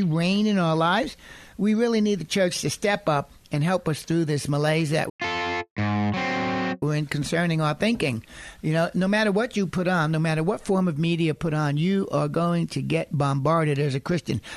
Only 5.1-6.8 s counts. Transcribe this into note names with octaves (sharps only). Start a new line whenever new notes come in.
F4 A4
G#2
F#3 C4